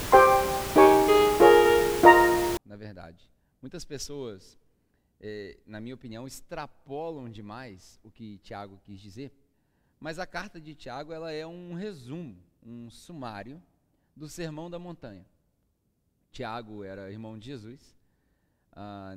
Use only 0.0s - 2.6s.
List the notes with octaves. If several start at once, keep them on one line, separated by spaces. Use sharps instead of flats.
G4 C5 G5 C6
D#4 G4 A#4 C#5 G#5 C#6
G#4
F4 G#4 A#4 C#5
F4 A#4 D#5 A#5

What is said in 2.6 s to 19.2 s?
na verdade. Muitas pessoas, é, na minha opinião, extrapolam demais o que Tiago quis dizer, mas a carta de Tiago ela é um resumo, um sumário do Sermão da Montanha. Tiago era irmão de Jesus. Ah,